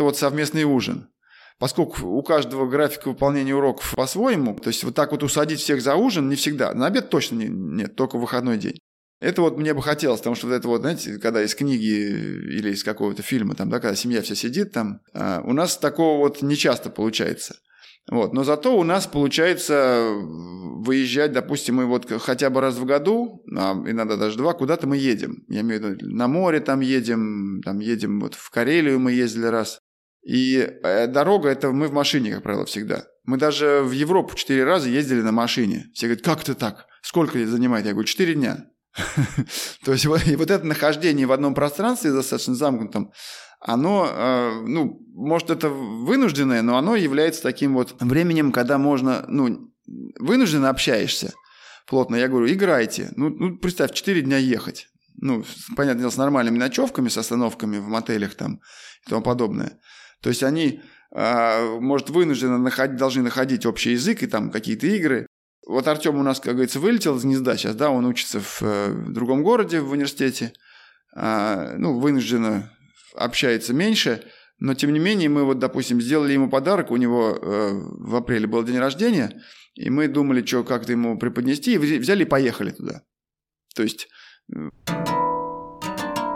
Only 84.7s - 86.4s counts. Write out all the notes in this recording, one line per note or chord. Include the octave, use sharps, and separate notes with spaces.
C#3 E3 F3 A3 D4
B3 E4 A#4
F#3 G3 D#4
A#3 C4 D4 A5
A#3 E4 A#4